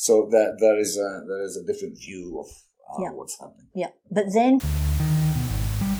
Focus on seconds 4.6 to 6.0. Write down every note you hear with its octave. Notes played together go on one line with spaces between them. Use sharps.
D2
D#3
B2
G#1
G3